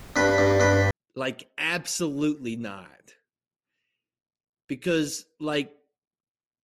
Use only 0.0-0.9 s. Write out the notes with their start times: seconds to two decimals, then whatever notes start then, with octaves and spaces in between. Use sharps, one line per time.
0.16 G2 B4
0.38 G2
0.60 G2 B4